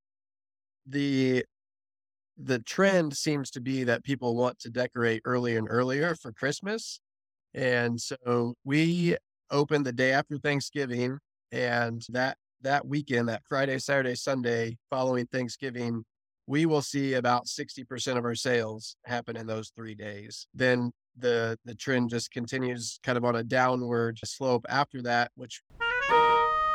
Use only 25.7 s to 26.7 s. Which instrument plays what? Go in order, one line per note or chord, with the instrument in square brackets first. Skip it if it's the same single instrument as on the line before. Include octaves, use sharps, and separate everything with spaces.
[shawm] A#4
B4
C#5
[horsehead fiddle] A#4 [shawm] D#5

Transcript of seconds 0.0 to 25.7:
the the trend seems to be that people want to decorate earlier and earlier for Christmas. And so we open the day after Thanksgiving and that that weekend, that Friday, Saturday, Sunday following Thanksgiving, we will see about 60% of our sales happen in those 3 days. Then the the trend just continues kind of on a downward slope after that, which